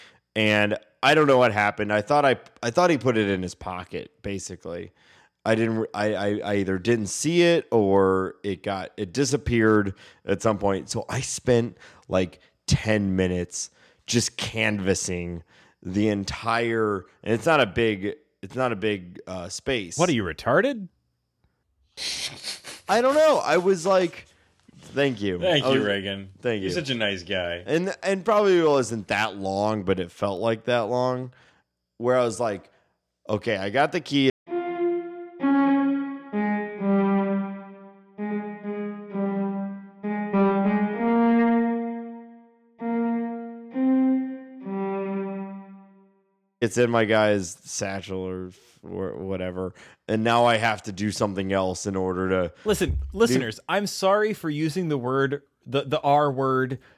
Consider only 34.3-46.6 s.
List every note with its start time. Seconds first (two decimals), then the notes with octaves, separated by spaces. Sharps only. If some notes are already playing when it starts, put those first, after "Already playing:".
34.49 F4
35.41 C#4
36.33 G#3
36.81 G3
38.18 G#3
38.64 G#3
39.11 G3
40.04 G#3
40.33 G3
40.65 G#3
40.96 A#3
42.80 A#3
43.72 C4
44.64 G3